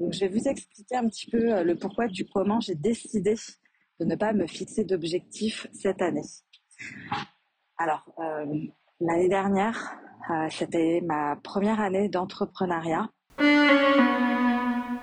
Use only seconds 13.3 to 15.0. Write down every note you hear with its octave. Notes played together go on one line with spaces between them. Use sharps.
D4
C#4
B3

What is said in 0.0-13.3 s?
Donc je vais vous expliquer un petit peu euh, le pourquoi du comment j'ai décidé de ne pas me fixer d'objectifs cette année. Alors euh, l'année dernière, euh, c'était ma première année d'entrepreneuriat